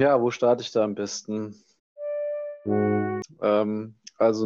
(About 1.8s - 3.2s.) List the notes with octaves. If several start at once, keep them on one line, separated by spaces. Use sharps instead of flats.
D5
G#2 F#4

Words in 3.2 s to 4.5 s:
Ähm, also